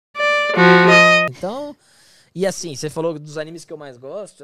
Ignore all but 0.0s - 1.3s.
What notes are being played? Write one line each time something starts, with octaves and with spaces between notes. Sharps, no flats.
D5
F3 F#4
D#5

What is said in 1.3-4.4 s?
Então. E assim, você falou dos animes que eu mais gosto.